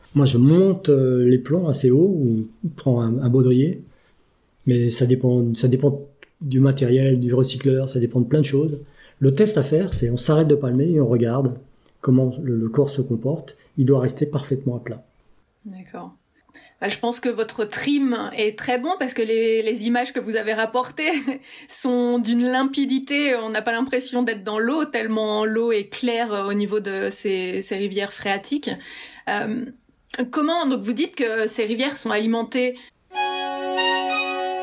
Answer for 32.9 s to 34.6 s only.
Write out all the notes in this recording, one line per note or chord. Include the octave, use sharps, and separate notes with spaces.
C#4 F#4 G#5
A#5
D#6